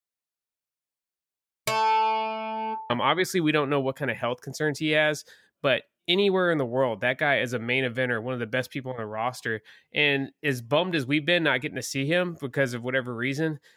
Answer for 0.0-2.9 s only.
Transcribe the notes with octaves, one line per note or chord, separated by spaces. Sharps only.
A3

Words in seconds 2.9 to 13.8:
um, obviously, we don't know what kind of health concerns he has, but anywhere in the world, that guy is a main eventer, one of the best people on the roster. And as bummed as we've been not getting to see him because of whatever reason,